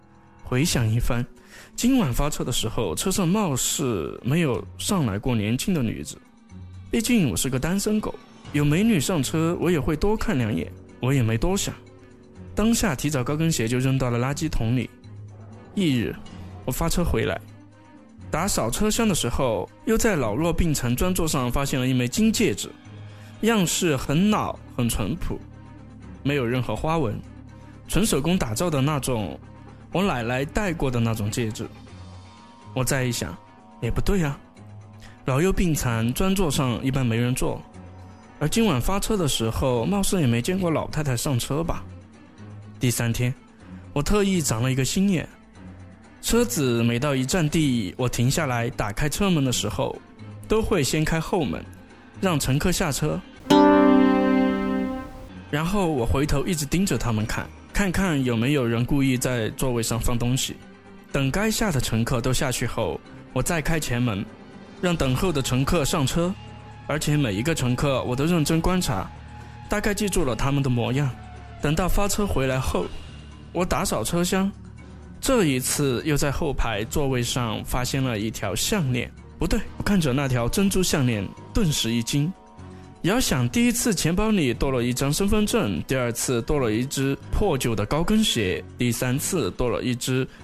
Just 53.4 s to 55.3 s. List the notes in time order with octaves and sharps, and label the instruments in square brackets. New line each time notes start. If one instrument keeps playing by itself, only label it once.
[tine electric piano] G3 [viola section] C4 [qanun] D4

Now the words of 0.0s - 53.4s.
回想一番，今晚发车的时候，车上貌似没有上来过年轻的女子。毕竟我是个单身狗，有美女上车我也会多看两眼。我也没多想，当下提早高跟鞋就扔到了垃圾桶里。翌日，我发车回来，打扫车厢的时候，又在老弱病残专座上发现了一枚金戒指。样式很老，很淳朴，没有任何花纹，纯手工打造的那种，我奶奶戴过的那种戒指。我再一想，也不对啊，老幼病残专座上一般没人坐，而今晚发车的时候，貌似也没见过老太太上车吧。第三天，我特意长了一个心眼，车子每到一站地，我停下来打开车门的时候，都会先开后门，让乘客下车。